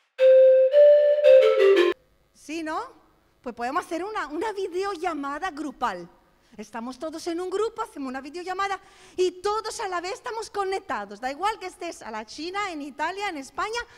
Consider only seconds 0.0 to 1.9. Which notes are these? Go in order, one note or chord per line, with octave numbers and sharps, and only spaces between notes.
C5
D5
C5
A4
G4
F4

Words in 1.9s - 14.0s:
¿sí, no? Pues podemos hacer una, una videollamada grupal. Estamos todos en un grupo, hacemos una videollamada y todos a la vez estamos conectados. Da igual que estés a la China, en Italia, en España,